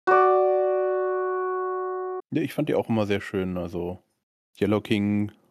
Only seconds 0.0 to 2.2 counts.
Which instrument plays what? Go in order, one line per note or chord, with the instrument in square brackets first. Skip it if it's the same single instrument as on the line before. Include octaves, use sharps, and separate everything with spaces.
[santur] F#4 D5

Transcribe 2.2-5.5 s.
Ich fand die auch immer sehr schön. Also Yellow King